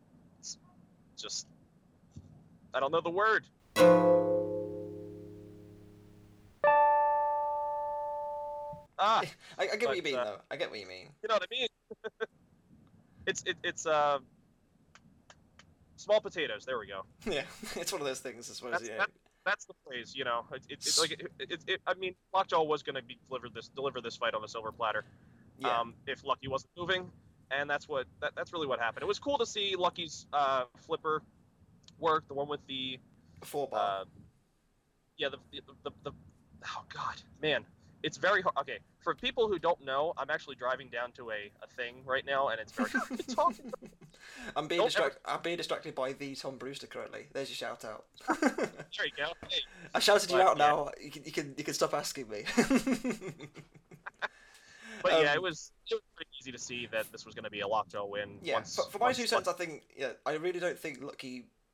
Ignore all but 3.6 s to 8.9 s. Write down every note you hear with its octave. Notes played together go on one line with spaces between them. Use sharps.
G#2 F3 B4 C#5 E5
D5 A5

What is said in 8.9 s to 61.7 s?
Ah, I, I get what you mean, uh, though. I get what you mean. you know what I mean? it's it, it's uh, small potatoes. There we go. Yeah, it's one of those things, I suppose. That's- yeah. that- That's the phrase. You know, it, it, it's like it, it, it, I mean, Lockjaw was going to be delivered this deliver this fight on a silver platter. yeah. um, if Lucky wasn't moving, and that's what that, that's really what happened. It was cool to see Lucky's uh, flipper work, the one with the Four bar. uh, yeah the the, the the oh god man, it's very hard. Okay, for people who don't know, I'm actually driving down to a, a thing right now, and it's very hard to talk. I'm being distracted. I'm being distracted by the Tom Brewster currently. There's your shout out. There you go. Hey, I shouted you out yeah. now. You can you can you can stop asking me. but yeah, Um, it was it was pretty easy to see that this was going to be a Lockjaw win. yeah, once, for, for my two cents, I think yeah, I really don't think Lucky,